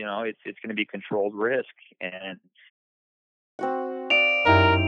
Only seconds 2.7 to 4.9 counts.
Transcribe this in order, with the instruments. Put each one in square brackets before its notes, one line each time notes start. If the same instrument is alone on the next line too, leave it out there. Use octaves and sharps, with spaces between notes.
[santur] C4 F#4 F#5
[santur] D5 F5 D#6 [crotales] D7 F7
[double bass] F#2 [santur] D#4 E4 G4 [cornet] A#4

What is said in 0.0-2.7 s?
know, it's it's going to be controlled risk, and